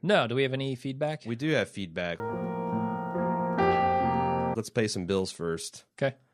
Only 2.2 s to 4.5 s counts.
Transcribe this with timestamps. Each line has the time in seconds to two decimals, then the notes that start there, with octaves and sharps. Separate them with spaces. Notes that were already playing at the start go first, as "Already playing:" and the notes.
Already playing: A2 A#4
2.29 F3 A#3
2.72 A2
3.15 F3 A#3
3.58 F2 G4
4.01 C3 F3 A#3